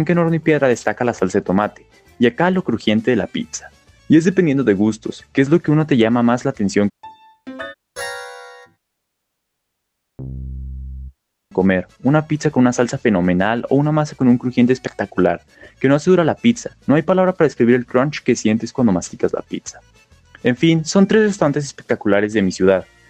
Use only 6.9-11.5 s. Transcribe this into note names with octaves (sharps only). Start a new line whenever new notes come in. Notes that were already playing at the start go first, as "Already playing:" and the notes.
A5
C4
C#5 E5 D#6 F#6 G#6 A6
B4 C#5 F5 G5 A#5
C2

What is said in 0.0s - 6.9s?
que en horno y piedra destaca la salsa de tomate, y acá lo crujiente de la pizza. Y es dependiendo de gustos, qué es lo que uno te llama más la atención